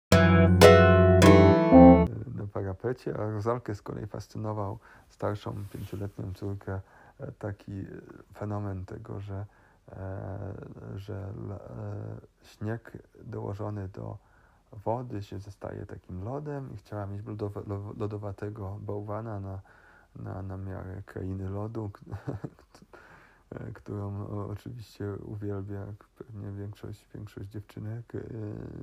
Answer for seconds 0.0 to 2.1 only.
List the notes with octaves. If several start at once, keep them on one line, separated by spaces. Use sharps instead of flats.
F#2 E3 F3
F4 F#4 G#4 B4 E5
G2 E3 F#3 A3 D#4
D#2 F3 C4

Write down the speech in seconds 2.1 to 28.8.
na parapecie, a Rozalkę z kolei fascynował starszą pięcioletnią córkę taki fenomen tego, że, e, że śnieg dołożony do wody się zostaje takim lodem i chciała mieć lodowatego bałwana na, na, na miarę krainy lodu, którą oczywiście uwielbia pewnie większość, większość dziewczynek